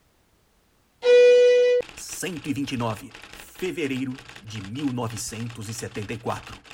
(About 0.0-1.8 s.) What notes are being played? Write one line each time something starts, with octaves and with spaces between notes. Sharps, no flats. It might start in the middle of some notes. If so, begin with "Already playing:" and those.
B4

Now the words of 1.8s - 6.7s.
129, fevereiro de 1974.